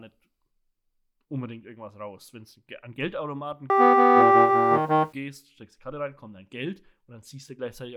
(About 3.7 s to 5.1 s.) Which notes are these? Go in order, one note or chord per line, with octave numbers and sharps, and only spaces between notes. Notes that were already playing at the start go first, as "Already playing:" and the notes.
Already playing: G4
B3
B3
A#2
A#2
A#2
D#3
D#3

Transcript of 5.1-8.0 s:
gehst, steckst die Karte rein, kommt dein Geld und dann ziehst du gleichzeitig